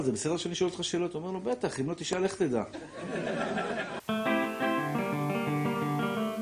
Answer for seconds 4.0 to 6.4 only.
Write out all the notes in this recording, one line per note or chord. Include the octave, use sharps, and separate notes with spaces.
A3
C4 E4 G4 C5
A3
C4 E4 G4 C5
D3
G3 A#3
D3
G3
A#3
D3
G3 A#3
D3
G3 A#3
A3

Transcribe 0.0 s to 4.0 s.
זה בסדר שאני שואל אותך שאלות? הוא אומר לו, בטח, אם לא תשאל, איך תדע.